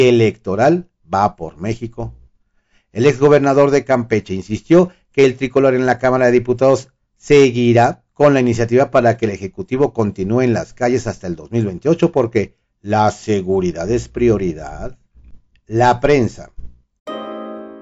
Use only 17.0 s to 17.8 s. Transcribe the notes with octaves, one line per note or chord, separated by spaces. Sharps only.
A3 C#4 E4 G4 C5 D#5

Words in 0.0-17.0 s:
electoral va por México. El exgobernador de Campeche insistió que el tricolor en la Cámara de Diputados seguirá con la iniciativa para que el Ejecutivo continúe en las calles hasta el 2028 porque la seguridad es prioridad. La prensa.